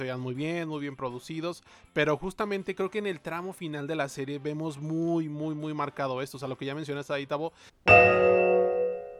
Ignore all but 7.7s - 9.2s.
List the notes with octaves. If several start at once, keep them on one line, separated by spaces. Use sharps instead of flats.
F#3 G#4 B4 D#5 F5 E7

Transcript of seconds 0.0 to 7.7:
se veían muy bien, muy bien producidos. Pero justamente creo que en el tramo final de la serie vemos muy, muy, muy marcado esto. O sea, lo que ya mencionaste ahí, Tavo.